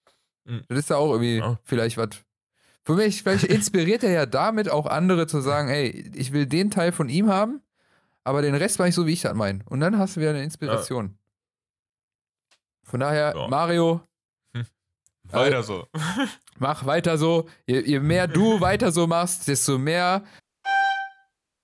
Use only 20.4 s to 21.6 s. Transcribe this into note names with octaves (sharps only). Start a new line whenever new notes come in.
G5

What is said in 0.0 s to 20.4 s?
Mhm. Das ist ja auch irgendwie Ja. vielleicht was. Für mich, vielleicht inspiriert er ja damit auch andere zu sagen, ey, ich will den Teil von ihm haben, aber den Rest war ich so, wie ich das meine. Und dann hast du wieder eine Inspiration. Von daher, Ja. Mario, Weiter so. mach weiter so. Je, je mehr du weiter so machst, desto mehr